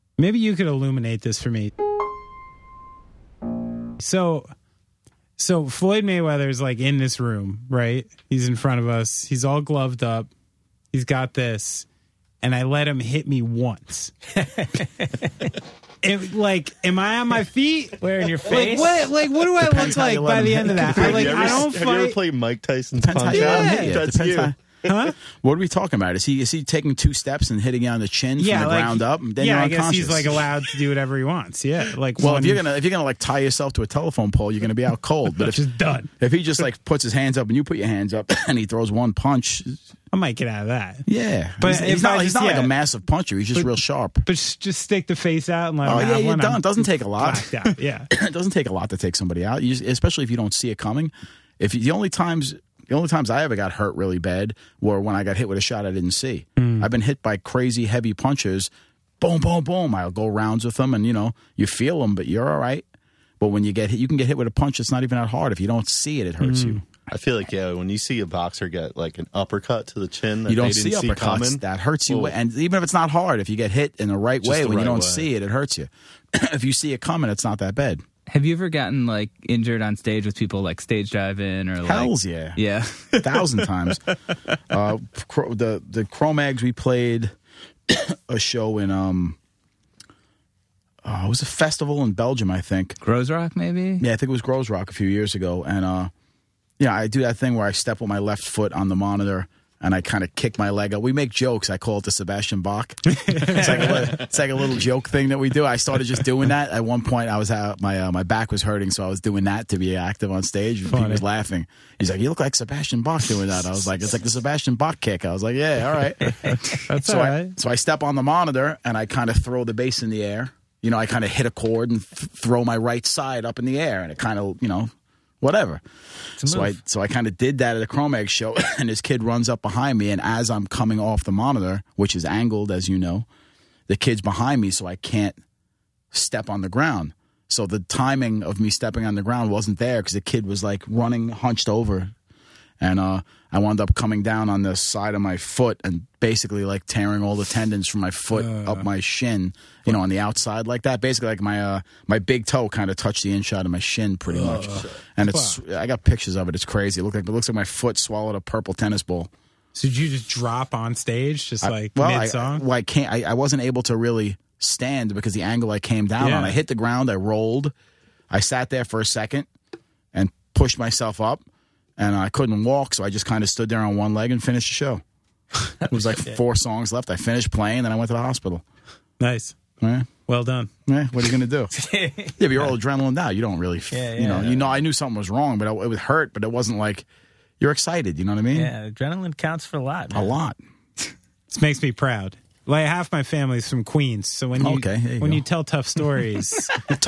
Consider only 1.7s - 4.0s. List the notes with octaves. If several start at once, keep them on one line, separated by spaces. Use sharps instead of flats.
G#4
C6
A#1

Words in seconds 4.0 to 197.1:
So, so Floyd Mayweather is like in this room, right? He's in front of us. He's all gloved up. He's got this, and I let him hit me once. It, like, am I on my feet? Where in your Like face? what? Like what do I Depends look like by the end of that? I like have you I ever, don't have you ever fight. played Mike Tyson's Depends how punch you let him Yeah. That's Depends you. Huh? What are we talking about? Is he is he taking two steps and hitting you on the chin Yeah, from the like, ground up? And then yeah. you're I guess he's like allowed to do whatever he wants. Yeah, like Well, one, if you're gonna if you're gonna like tie yourself to a telephone pole, you're gonna be out cold. But if just done. if he just like puts his hands up and you put your hands up and he throws one punch, I might get out of that. yeah. But he's, he's not he's just- not like a massive puncher. He's just But- real sharp. But just stick the face out and let Oh yeah, you're done. It doesn't take a lot. out. Yeah. it doesn't take a lot to take somebody out, just, especially if you don't see it coming. If you, the only times the only times I ever got hurt really bad were when I got hit with a shot I didn't see. Hmm. I've been hit by crazy heavy punches. Boom, boom, boom. I'll go rounds with them, and you know you feel them, but you're all right. But when you get hit, you can get hit with a punch that's not even that hard. If you don't see it, it hurts Hmm. you. I feel like yeah, when you see a boxer get like an uppercut to the chin that You don't they see didn't see uppercuts. coming, that hurts you. Oh. And even if it's not hard, if you get hit in the right way the when you don't way. see it, it hurts you. if you see it coming, it's not that bad. Have you ever gotten like injured on stage with people like stage diving or like Hells yeah. Yeah. a thousand times. Uh, Cro- the the Cro-Mags we played a show in um, uh, it was a festival in Belgium, I think. Groezrock maybe? Yeah, I think it was Groezrock a few years ago, and uh, yeah, I do that thing where I step with my left foot on the monitor. And I kind of kick my leg up. We make jokes. I call it the Sebastian Bach. it's, like a, it's like a little joke thing that we do. I started just doing that. At one point, I was uh, my uh, my back was hurting, so I was doing that to be active on stage. And He was laughing. He's like, "You look like Sebastian Bach doing that." I was like, "It's like the Sebastian Bach kick." I was like, "Yeah, all right." That's so all I right. so I step on the monitor and I kind of throw the bass in the air. You know, I kind of hit a chord and th- throw my right side up in the air, and it kind of you know whatever. So I so I kind of did that at a Cro-Mag show, and this kid runs up behind me, and as I'm coming off the monitor, which is angled as you know, the kid's behind me, so I can't step on the ground. So the timing of me stepping on the ground wasn't there because the kid was like running hunched over, and uh, I wound up coming down on the side of my foot and basically like tearing all the tendons from my foot up my shin, you know, on the outside like that. Basically, like my uh, my big toe kind of touched the inside of my shin pretty much, and it's I got pictures of it. It's crazy. It looked like it looks like my foot swallowed a purple tennis ball. So did you just drop on stage, just I- like well, mid song? well, I can't. I, I wasn't able to really stand because the angle I came down Yeah. on. I hit the ground. I rolled. I sat there for a second and pushed myself up, and I couldn't walk, so I just kind of stood there on one leg and finished the show. it was like four songs left. I finished playing, then I went to the hospital. nice. Yeah. Well done. Yeah, what are you going to do? yeah, but you're all adrenaline now. You don't really, f- Yeah, you know, yeah. you know. I knew something was wrong, but it would hurt. But it wasn't like you're excited. You know what I mean? Yeah, adrenaline counts for a lot. A lot. This makes me proud. Like half my family's from Queens, so when you Okay, you when go. you tell tough stories, Tough.